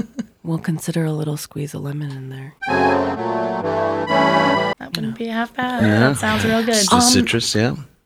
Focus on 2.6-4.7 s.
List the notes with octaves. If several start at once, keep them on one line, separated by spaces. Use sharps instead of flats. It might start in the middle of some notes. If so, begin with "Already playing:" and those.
G5
F#2 C#3 F#3 A3 C4 G#5
A#2 F#3 A3
G2 E3 A3
G2 E3 A3 C#4 B5
A2 E3 G3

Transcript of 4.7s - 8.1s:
That wouldn't be half bad. Yeah. That sounds real good. It's Um, citrus, yeah.